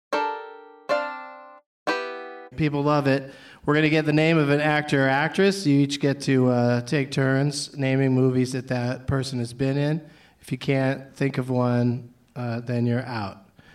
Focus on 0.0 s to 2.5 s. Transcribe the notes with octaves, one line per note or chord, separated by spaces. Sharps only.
D4 G4 A4 A#4 D5
C4 D4 D5 F5
B3 E4 G4 B4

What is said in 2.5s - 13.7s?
People love it. We're going to get the name of an actor or actress. You each get to uh, take turns naming movies that that person has been in. If you can't think of one, uh, then you're out.